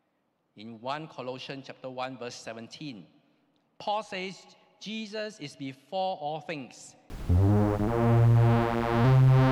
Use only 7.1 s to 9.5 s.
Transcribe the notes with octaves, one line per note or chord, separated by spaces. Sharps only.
F2
G2
G#2
G#2
A#2
C3